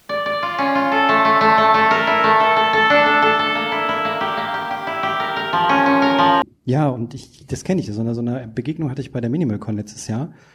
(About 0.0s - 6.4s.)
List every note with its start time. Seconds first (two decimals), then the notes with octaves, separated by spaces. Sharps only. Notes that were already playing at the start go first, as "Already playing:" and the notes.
0.09 D5
0.26 D5
0.43 F4
0.58 C#4
0.75 F4
0.92 A4
1.09 A3
1.25 A3
1.41 A3
1.58 A3
1.74 A3
1.91 A#4
2.07 E4
2.24 A3
2.40 A4
2.56 A4
2.73 A4
2.90 D4
3.06 A4
3.22 A4
3.39 A4
3.55 A#3
3.72 E4
3.89 E4
4.05 A#3
4.21 G4
4.37 A#3
4.54 G4
4.71 G4
4.87 E4
5.03 G4
5.20 A#4
5.36 A#4
5.53 F3
5.69 C#4
5.86 C#4
6.02 A#4
6.18 F3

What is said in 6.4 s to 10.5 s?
Ja, und ich, das kenne ich. So eine, so eine Begegnung hatte ich bei der MinimalCon letztes Jahr.